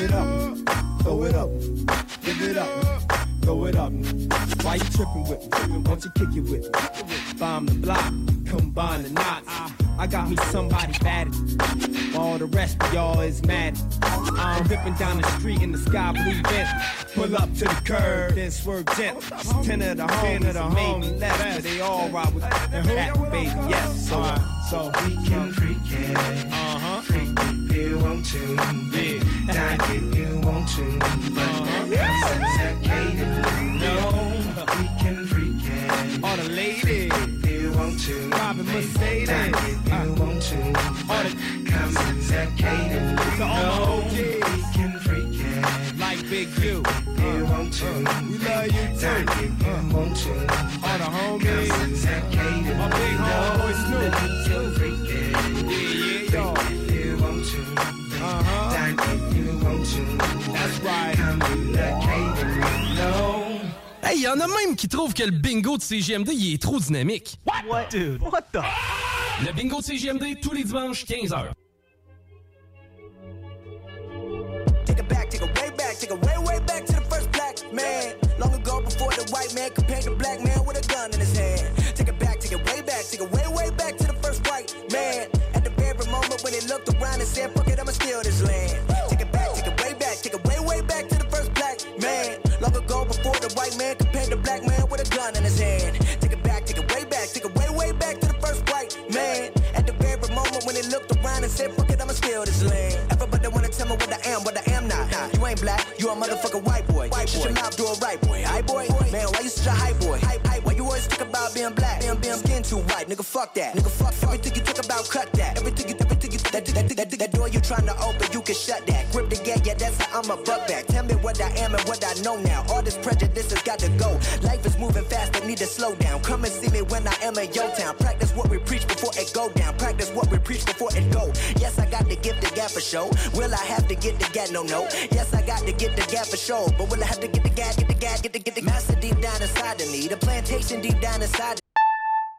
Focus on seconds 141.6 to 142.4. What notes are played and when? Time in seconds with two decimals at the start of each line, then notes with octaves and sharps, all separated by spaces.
141.76 A5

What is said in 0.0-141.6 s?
it up. Throw it up. Give it up. Throw it up. Why you tripping with me? Won't you kick it with me? Bomb the block. Combine the knots. I got me somebody bad. All the rest of y'all is mad. I'm ripping down the street in the sky blue vent. Pull up to the curb, then swerve gent. Ten of the homies, of the homies left, but they all ride with that baby. Yes, so so we can freak it, uh-huh. freak if you want to, yeah. Dine if you want to, but come to that cadence. No, we can freak it. All the ladies, if you want to, Mercedes, Dine if you want to, all the come to that cadence. To all no, my OGs. we can freak it. like Big U. If you want to, We love you Dine too. if you want to, All the come homies, to that cadence. my big homeboy Snoop. we can freak it. Yeah, yeah, y'all. If you want to, Uh-huh. dine if you want to. That's right. Come Hey, y en a même qui trouvent que le bingo de CGMD, il est trop dynamique. What? Dude, what the? Le bingo de CGMD, tous les dimanches, 15h. Take it back, take it way back, take it way, way back to the first black man. Long ago before the white man compared the black man with a gun in his hand. Take it back, take it way back, take it way, way back to the first white man. At the very moment when he looked around and said, fuck it, I'ma steal this land. Take it back, take it way back, take it way, way back to the first black man. Long ago before the white man compared the black man with a gun in his hand. Take it back, take it way back, take it way, way back to the first white man. At the very moment when he looked around and said, fuck it, I'ma steal this land. Everybody wanna tell me what I am, but I am not. Nah, you ain't black, you a motherfucking white boy. White boy. Shut your mouth, do it right, boy. Hi, boy. Man, why you such a hype boy? Hype, hype. Why you always talk about being black? Being, being skin too white, nigga, fuck that. Nigga, fuck, fuck. Everything you talk about, cut that. Everything you, that, that, that, that, door you trying to open, you can shut that. Grip the gate, yeah, that's how I'm a buck back. Tell me what I am and what I know now. All this prejudice has got to go. Life is moving fast, I need to slow down. Come and see me when I am in your town. Practice what we preach before it go down. Practice what we preach before it go. Yes, I got to give the gap for show. Will I have to get the gap? No, no. Yes, I got to get the gap for show. But will I have to get the gap, get the gap, get the, get the master deep down inside of me? The plantation deep down inside